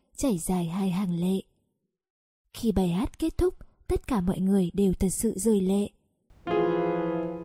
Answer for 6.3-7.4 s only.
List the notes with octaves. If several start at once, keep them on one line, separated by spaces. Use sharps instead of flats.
E3 F3 E4 F4 G#4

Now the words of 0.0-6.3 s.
chảy dài hai hàng lệ. Khi bài hát kết thúc, tất cả mọi người đều thật sự rơi lệ.